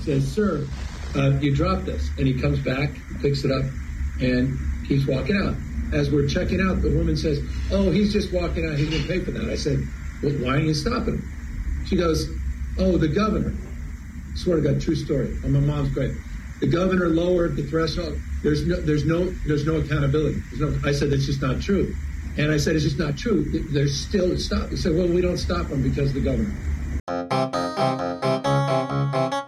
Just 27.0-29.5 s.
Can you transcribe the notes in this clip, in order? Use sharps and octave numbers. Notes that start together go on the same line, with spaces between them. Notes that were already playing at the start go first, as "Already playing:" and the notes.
F2
C3 E3 G3
F2 D#4
C3 E3 G3
F2
C3 E3 G3
C#2 C#4
C3 E3
C#2
C3 E3
C#4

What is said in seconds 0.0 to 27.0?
He says, "Sir, uh, you dropped this," and he comes back, picks it up, and keeps walking out. As we're checking out, the woman says, "Oh, he's just walking out. He didn't pay for that." I said, "Well, why didn't you stop him?" She goes, "Oh, the governor." I swear to God, true story. And my mom's great. The governor lowered the threshold. There's no, there's no, there's no accountability. There's no, I said that's just not true, and I said it's just not true. There's still stop. They said, well, we don't stop them because the governor.